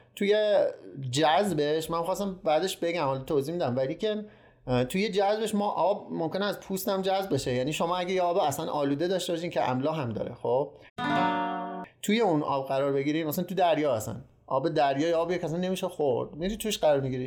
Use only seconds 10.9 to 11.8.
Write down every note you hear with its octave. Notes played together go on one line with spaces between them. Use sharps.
B3
D4
A#3
F#3